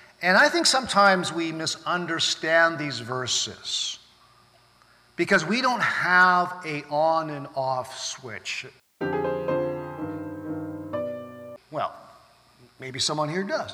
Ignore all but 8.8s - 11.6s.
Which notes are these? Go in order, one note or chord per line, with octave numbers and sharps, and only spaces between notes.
F2 D3 F3 G4
G#4
C5
F2 D3 F3 C5
G2 D#3
G2 D#3
B2 D5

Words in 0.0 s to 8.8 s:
And I think sometimes we misunderstand these verses because we don't have a on and off switch.